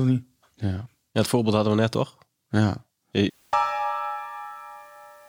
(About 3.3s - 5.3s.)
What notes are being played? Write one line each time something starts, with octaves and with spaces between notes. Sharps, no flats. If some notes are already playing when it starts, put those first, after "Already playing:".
D5 G#5 A#5 D6 E6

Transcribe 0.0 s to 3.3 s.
niet? Ja. ja het voorbeeld hadden we net, toch? Ja. Je,